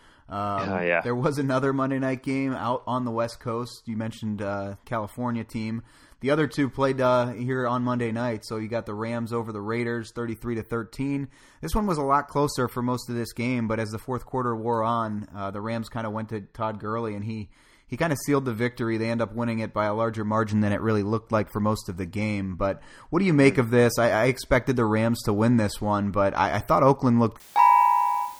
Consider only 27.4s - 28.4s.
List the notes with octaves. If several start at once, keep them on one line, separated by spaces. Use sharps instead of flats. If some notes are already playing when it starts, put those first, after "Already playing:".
G#5 A#5 B5